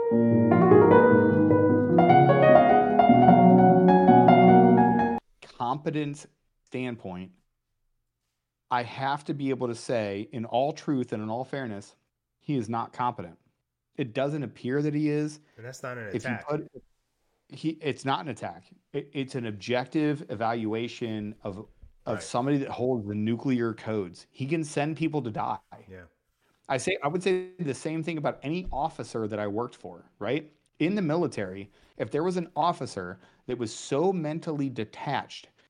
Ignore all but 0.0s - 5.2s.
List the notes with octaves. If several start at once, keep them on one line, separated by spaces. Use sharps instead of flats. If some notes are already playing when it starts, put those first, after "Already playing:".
Already playing: A#4
A#2
G#2
F3 F4
F#4
G#2 G#4
A#4
A#3 B4
G#2
D#3
G#2 B4
B3
F3
F5
C#3 F#5
G#3 C#5
D#5
B3
F5
G#3 F#5
G#3
F5
B2
F#5
F#3 F5
C#4
F#5
F#3
C#4 G#5
B2 F#5
F#3 F5
A#3 F#5
A#3
G#5
A#3
G#5